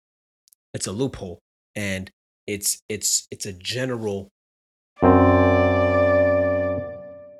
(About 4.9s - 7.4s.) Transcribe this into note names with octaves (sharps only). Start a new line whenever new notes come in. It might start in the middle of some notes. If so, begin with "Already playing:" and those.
F#2 C4 D5